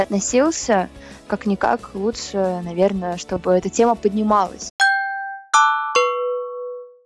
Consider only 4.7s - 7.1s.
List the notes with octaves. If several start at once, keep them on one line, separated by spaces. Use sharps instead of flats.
G5 G6
A5 D6 E6 F#6
B4 C#6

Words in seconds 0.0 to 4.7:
относился, как-никак лучше, наверное, чтобы эта тема поднималась,